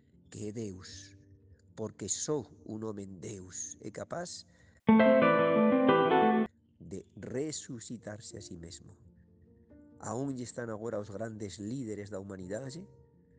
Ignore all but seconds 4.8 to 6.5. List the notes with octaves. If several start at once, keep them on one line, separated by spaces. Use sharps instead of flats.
A3
C5 E5
C4
E3 B4 D5
E3
A3
C4
E3 G4 B4
E3
F#4 A4
A3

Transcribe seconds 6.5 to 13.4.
de resucitarse a si mesmo. Aonde están agora os grandes líderes da humanidade?